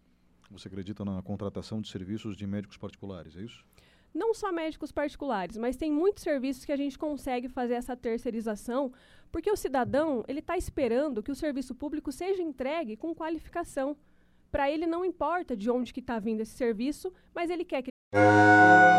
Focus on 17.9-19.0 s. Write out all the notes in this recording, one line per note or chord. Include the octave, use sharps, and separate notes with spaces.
G#2 F#5
F3